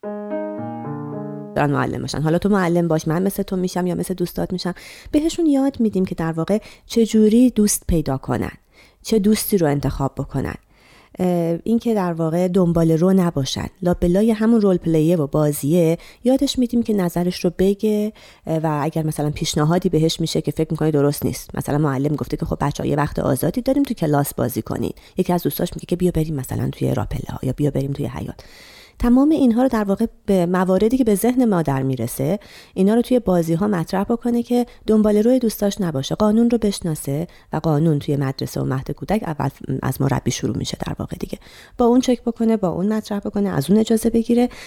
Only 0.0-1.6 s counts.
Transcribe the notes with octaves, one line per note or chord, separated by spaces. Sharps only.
G#3
D#4
A#2
D3
G#3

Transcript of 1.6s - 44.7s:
دارن معلم باشن. حالا تو معلم باش من مثل تو میشم یا مثل دوستات میشم. بهشون یاد میدیم که در واقع چجوری دوست پیدا کنن چه دوستی رو انتخاب بکنن. اینکه در واقع دنبال رو نباشن. لابلای همون رول پلیه و بازیه. یادش میدیم که نظرش رو بگه و اگر مثلا پیشنهادی بهش میشه که فکر می‌کنه درست نیست. مثلا معلم گفته که خب بچه یه وقت آزادی داریم تو کلاس بازی کنین. یکی از دوستاش میگه که بیا بریم مثلا توی راپله ها یا بیا بریم توی حیات تمام اینها رو در واقع به مواردی که به ذهن مادر می‌رسه اینا رو توی بازی ها مطرح بکنه که دنبال روی دوستاش نباشه. قانون رو بشناسه و قانون توی مدرسه و مهد کودک اول از مربی شروع میشه در واقع دیگه. با اون چک بکنه با اون مطرح بکنه از اون اجازه بگیره